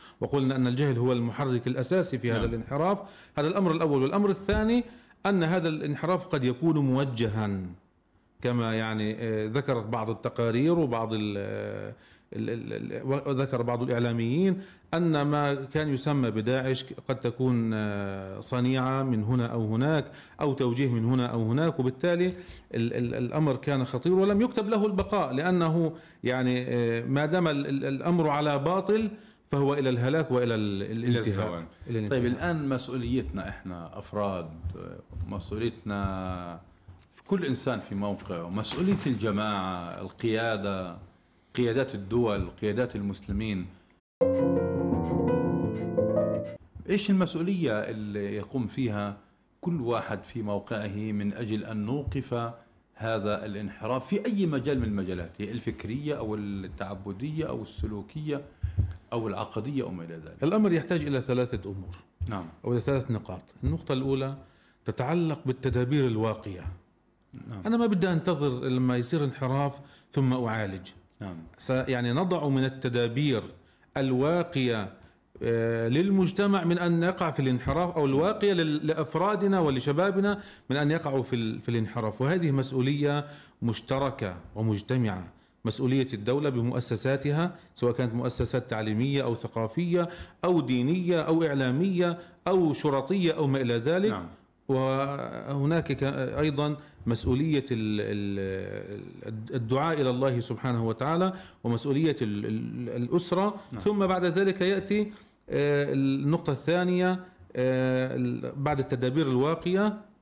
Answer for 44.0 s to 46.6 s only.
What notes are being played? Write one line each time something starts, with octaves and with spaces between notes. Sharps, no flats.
F#2 C5
C#3 F3 B4
F#2 A#4
C#3 F3
E2
C#3 F3
A#4
E2 B4
C#3 F3
A2
F3
A2 C5
C#5
F3 D#5
D5
D5